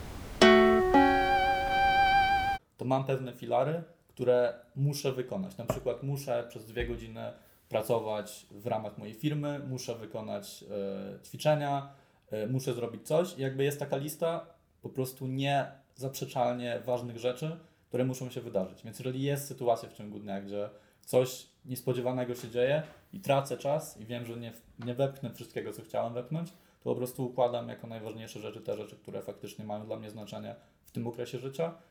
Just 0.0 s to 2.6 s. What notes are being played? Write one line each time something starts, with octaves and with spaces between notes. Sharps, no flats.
A3 F#4
C#4 G5
G5